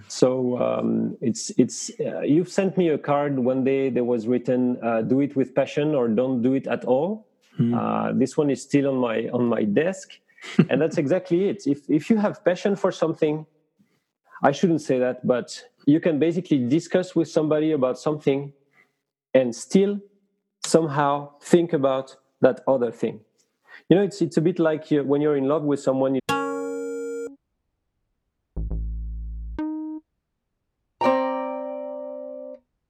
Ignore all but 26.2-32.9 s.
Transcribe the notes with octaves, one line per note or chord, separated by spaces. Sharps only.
C#4 A#4
A1
A1
D#4
C4 D5 G5 A#5